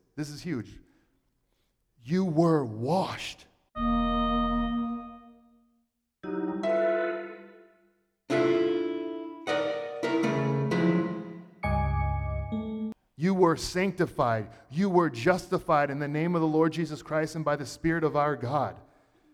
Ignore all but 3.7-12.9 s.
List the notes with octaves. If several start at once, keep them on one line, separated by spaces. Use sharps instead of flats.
E1 A#3 D#5
F#3 D#4 E4 G4
G3
F4 A4 B4 E5
D4 E4 F4 A4 E5
A#4 D5 D#5 F#5
E4 A#4
C#3 A3 C#4
F3 F#3 G#3 E4
C#2 G2 D#5 G#5 D6 C#7
A3